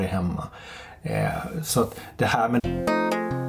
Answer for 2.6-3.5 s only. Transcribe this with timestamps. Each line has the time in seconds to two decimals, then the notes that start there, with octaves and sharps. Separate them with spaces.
2.64 F1 F3 C4
2.87 A3 D#4
3.11 G#3
3.31 C3